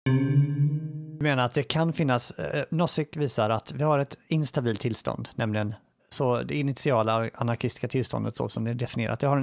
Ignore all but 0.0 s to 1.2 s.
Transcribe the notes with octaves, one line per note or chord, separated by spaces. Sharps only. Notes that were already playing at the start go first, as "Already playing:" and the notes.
C3
C#3
D3
C#3
D3
D#3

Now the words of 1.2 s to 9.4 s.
menar att det kan finnas, eh, Nozick visar att vi har ett instabilt tillstånd, nämligen så det initiala anarkistiska tillståndet så som det är definierat, det har en